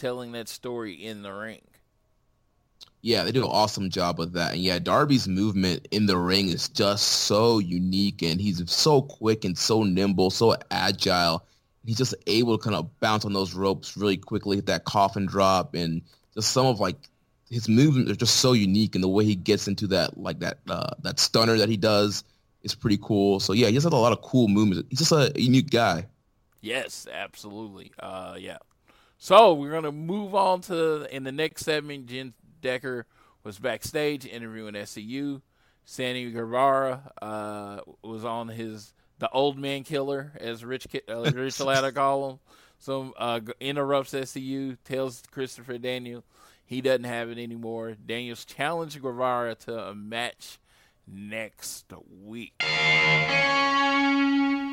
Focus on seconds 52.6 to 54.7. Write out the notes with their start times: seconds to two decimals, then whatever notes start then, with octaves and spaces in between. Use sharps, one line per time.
52.61 D#2 F5
53.30 C#4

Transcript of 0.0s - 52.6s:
telling that story in the ring. Yeah, they do an awesome job with that. And yeah, Darby's movement in the ring is just so unique and he's so quick and so nimble, so agile. He's just able to kind of bounce on those ropes really quickly, hit that coffin drop and just some of like his movements are just so unique and the way he gets into that like that uh, that stunner that he does is pretty cool. So yeah, he has a lot of cool movements. He's just a unique guy. Yes, absolutely. Uh, yeah. So we're gonna move on to in the next segment. Jen Decker was backstage interviewing SCU. Sammy Guevara uh, was on his the old man killer, as Rich uh, Rich Latta call him. So uh, interrupts SCU, tells Christopher Daniel he doesn't have it anymore. Daniels challenged Guevara to a match next week.